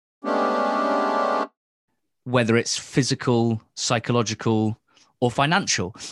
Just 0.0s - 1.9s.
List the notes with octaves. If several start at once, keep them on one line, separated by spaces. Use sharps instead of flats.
G#3 A3 B3 C#4 D4 G4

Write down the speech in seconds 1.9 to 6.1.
whether it's physical, psychological, or financial.